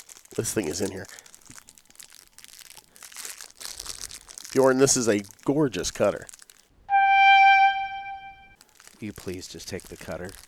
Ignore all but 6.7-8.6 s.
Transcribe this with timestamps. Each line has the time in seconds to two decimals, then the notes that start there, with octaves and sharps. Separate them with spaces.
6.91 G5